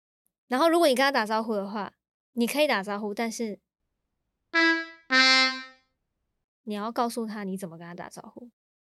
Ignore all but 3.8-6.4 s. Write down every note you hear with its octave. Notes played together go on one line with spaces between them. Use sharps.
E4
C4